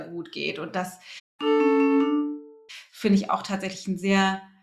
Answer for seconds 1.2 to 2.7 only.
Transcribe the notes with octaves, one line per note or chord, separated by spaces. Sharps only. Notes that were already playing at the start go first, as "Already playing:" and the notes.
D4 A4
C#4
C#4
D4